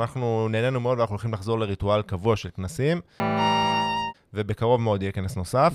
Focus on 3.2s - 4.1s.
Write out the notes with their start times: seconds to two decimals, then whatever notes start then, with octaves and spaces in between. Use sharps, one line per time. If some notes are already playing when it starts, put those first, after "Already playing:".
Already playing: A2 E3 G3
3.39 A#5